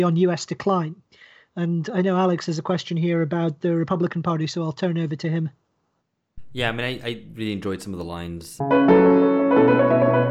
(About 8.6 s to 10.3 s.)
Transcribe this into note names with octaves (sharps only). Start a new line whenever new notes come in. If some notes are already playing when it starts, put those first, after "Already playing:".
Already playing: C#3
C#4 B4
F#3 A4
C#4
C#4
C#4
B4
B2 A4
B4
B3
C#5
B2 E5
C#5
B2
B4